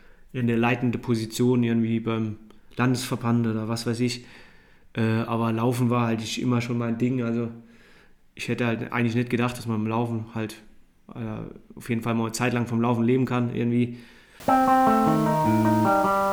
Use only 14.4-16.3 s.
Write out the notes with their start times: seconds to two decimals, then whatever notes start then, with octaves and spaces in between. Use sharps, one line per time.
14.48 C4
14.68 C4
14.87 A3
15.06 D#3
15.26 D#4
15.45 A2
15.65 D#4
15.85 G3
16.04 G3